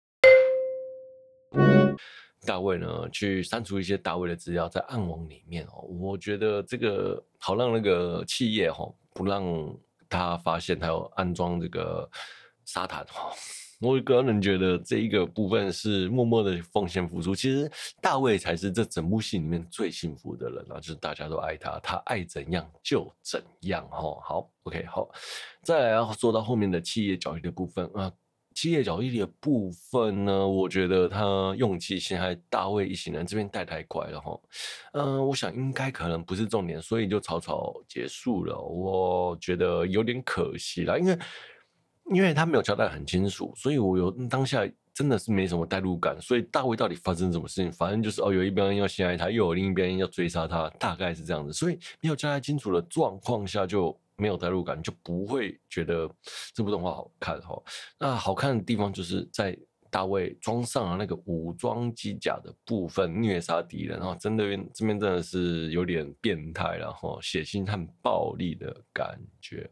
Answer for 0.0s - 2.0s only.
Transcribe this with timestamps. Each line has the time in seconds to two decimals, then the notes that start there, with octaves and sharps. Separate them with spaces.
0.24 C5
1.55 G1 C#2 F#4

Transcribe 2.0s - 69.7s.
大卫呢去删除一些大卫的资料在暗网里面哦。我觉得这个好让那个企业哈不让他发现他有安装这个沙坦哈。我个人觉得这一个部分是默默的奉献付出。其实大卫才是这整部戏里面最幸福的人啊，就是大家都爱他，他爱怎样就怎样哈。好，OK，好，再来要说到后面的企业角力的部分啊，企业角力的部分呢，我觉得他用气陷害大卫一行人这边带太快了哈。嗯，我想应该可能不是重点，所以就草草结束了。我觉得有点可惜啦，因为。因为他没有交代很清楚，所以我有当下真的是没什么代入感。所以大卫到底发生什么事情？反正就是哦，有一边要陷害他，又有另一边要追杀他，大概是这样子。所以没有交代清楚的状况下，就没有代入感，就不会觉得这部动画好看哈。那好看的地方就是在大卫装上了那个武装机甲的部分，虐杀敌人，然后真的这边真的是有点变态，然后血腥和暴力的感觉。